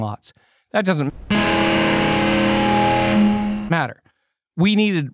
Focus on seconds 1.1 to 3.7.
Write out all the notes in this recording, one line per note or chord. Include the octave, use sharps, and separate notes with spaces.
G#3 E4